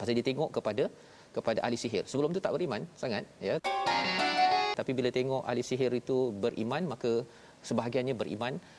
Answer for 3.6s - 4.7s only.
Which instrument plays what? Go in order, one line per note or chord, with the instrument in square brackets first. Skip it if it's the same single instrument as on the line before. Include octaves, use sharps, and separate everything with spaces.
[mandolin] G4 C5 C#5
[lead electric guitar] C4 F4 [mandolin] D4 G#5 A#5
[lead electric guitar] F#3
[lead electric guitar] D4 [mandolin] E4 A4 F#5
[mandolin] F#4
[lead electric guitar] G#4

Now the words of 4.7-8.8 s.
Tapi bila tengok ahli sihir itu beriman maka sebahagiannya beriman